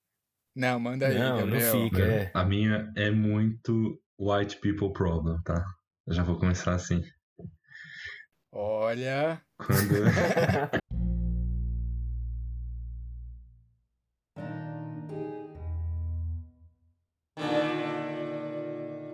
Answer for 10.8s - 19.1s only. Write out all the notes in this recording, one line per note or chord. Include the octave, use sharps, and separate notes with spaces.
A#1 F3
A#2 D#3 D4 D#4
D#4 G4 G#4
E2 B2
A#2 D3 D#3